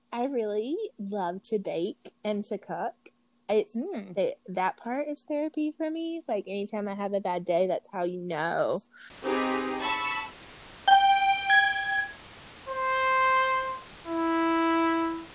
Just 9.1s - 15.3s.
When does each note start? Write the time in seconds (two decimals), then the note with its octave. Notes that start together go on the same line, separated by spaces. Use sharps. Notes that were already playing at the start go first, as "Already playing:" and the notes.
9.22 C4 D#4 G4 G#4 B4
9.80 A5 B5 C#6 E6
10.88 G5
11.50 G#6
12.68 C5
14.06 E4